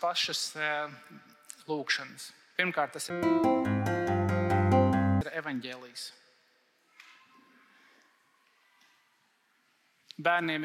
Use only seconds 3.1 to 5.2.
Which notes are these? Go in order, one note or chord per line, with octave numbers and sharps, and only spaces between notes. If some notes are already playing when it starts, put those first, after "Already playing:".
Already playing: F3
E4
C4
G#2
F3
G2
F3
G2
C4
G2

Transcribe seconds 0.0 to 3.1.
pašas e, lūkšanas. Pirmkārt, tas